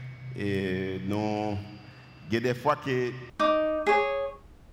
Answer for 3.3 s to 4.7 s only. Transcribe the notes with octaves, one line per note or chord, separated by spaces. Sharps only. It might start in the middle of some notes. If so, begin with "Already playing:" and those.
D#4 D6
G#4 C#5